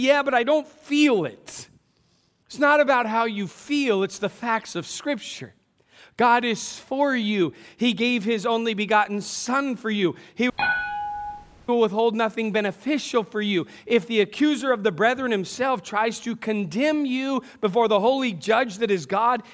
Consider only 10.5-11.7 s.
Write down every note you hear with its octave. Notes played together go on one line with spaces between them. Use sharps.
G#5 F#6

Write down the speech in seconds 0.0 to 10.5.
Yeah, but I don't feel it. It's not about how you feel, it's the facts of Scripture. God is for you. He gave His only begotten Son for you. He